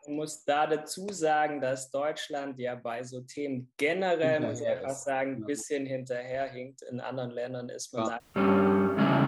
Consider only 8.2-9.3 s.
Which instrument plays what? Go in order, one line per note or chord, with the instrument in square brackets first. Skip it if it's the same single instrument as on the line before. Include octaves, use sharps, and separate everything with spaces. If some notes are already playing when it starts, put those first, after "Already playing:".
[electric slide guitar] G2 G3 C#4
E2 C#3 G#3 C#4 E4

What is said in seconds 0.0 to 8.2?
Ich muss da dazu sagen, dass Deutschland ja bei so Themen generell, muss ich einfach sagen, ein bisschen hinterherhinkt. In anderen Ländern ist man ja.